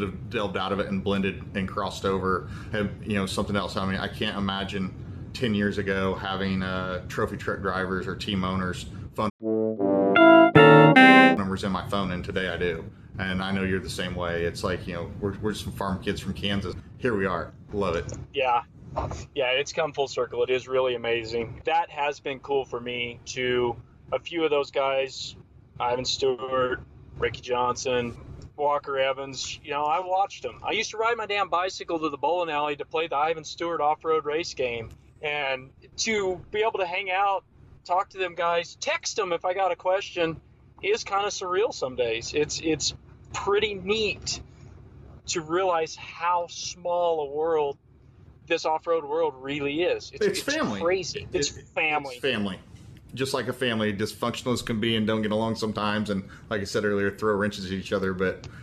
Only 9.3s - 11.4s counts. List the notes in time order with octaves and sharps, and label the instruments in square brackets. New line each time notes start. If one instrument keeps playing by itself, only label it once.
[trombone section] A2
B1 G2
[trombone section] A1 E4 [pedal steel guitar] F5
[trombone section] A#2 D3 C#4 [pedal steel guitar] D#3 F5 A#5 [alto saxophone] A4
[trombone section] E2 G3 [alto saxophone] C4 [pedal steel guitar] C5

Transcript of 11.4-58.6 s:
numbers in my phone, and today I do. And I know you're the same way. It's like, you know, we're, we're some farm kids from Kansas. Here we are. Love it. Yeah. Yeah, it's come full circle. It is really amazing. That has been cool for me to a few of those guys Ivan Stewart, Ricky Johnson, Walker Evans. You know, I watched them. I used to ride my damn bicycle to the bowling alley to play the Ivan Stewart off-road race game, and to be able to hang out, talk to them guys, text them if I got a question, is kind of surreal some days. It's it's pretty neat to realize how small a world this off-road world really is. It's, it's family. Crazy. It's, it's family. It's family. Just like a family, dysfunctional as can be, and don't get along sometimes. And like I said earlier, throw wrenches at each other. But